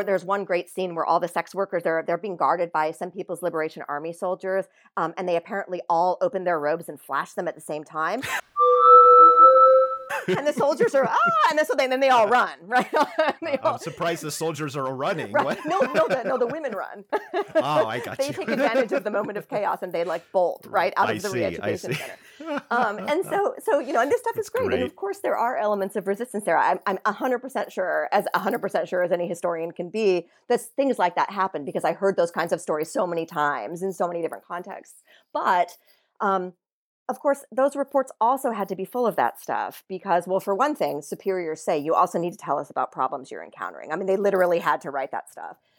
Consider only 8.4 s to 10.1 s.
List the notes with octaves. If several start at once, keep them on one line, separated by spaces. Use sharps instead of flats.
B4 D6
B4 E6
B4
E4
C5
C5